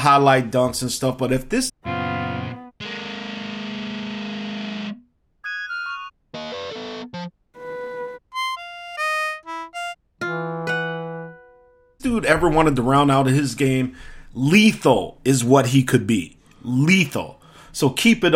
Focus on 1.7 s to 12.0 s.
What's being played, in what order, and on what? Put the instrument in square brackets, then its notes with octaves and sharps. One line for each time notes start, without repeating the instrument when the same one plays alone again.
[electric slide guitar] F#2 C#3 [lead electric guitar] A#2 C5 [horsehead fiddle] B3 [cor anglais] F4
[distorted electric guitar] G#3 A#3
[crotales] D#6 F#6 D#7 [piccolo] G#6
[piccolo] F6
[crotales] C#6 F7
[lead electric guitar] A#3 D#5
B4 D5
B3 A4
F3
[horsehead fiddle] B4
[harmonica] C6
F5
D#5
E4
F5
[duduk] E3 [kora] F4
[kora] B4 F#5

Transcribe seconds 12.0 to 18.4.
dude ever wanted to round out his game, lethal is what he could be. Lethal. So keep it